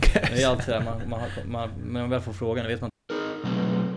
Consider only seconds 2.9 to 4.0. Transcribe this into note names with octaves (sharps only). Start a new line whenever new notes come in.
D#4 G#4 A#4
B2 F#3 A3 C4